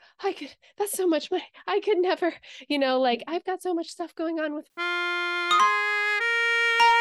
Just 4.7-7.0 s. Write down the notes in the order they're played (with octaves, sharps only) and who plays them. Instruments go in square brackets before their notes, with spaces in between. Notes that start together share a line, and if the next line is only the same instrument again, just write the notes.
[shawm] F4
[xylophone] D#6
[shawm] G#4 [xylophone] C6
[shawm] A#4
[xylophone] A#5